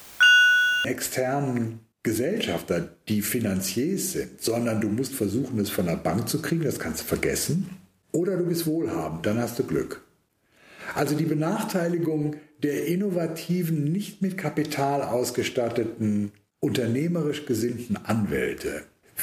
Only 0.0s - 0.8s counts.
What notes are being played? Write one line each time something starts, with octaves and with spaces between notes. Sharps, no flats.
F#6 F7